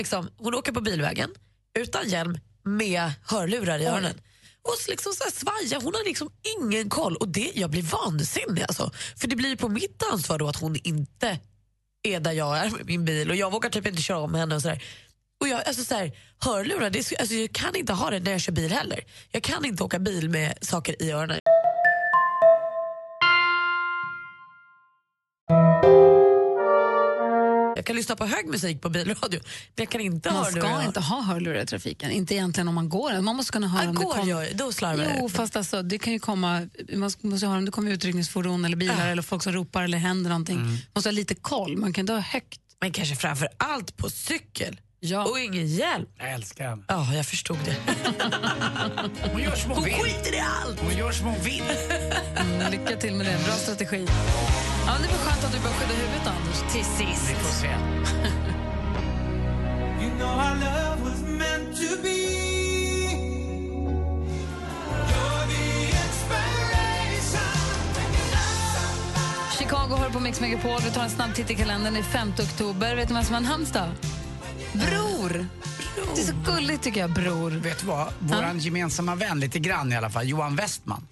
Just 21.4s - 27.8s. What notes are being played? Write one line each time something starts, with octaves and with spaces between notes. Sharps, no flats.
E5
F5
A6
C6
E5
C6 F6
E3 B4 D#5 E5
G4 G#4 C5 F5
A3 A#4 D5
A#3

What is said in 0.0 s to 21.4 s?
liksom, hon åker på bilvägen utan hjälm med hörlurar i öronen. Och så liksom så här svajar, hon har liksom ingen koll. Och det, jag blir vansinnig alltså. För det blir på mitt ansvar då att hon inte är där jag är med min bil och jag vågar typ inte köra om henne och sådär. Och jag, alltså så här, hörlurar, det, alltså jag kan inte ha det när jag kör bil heller. Jag kan inte åka bil med saker i öronen.